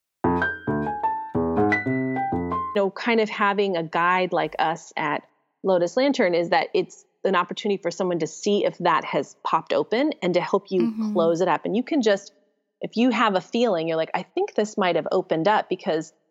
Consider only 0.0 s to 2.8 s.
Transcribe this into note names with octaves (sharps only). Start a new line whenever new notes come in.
F2
G6
D2
G#5
A5
E2
G#2
B6
C3
G5
F2
C6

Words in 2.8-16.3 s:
know, kind of having a guide like us at Lotus Lantern is that it's an opportunity for someone to see if that has popped open and to help you mm-hmm. close it up. And you can just, if you have a feeling, you're like, I think this might have opened up because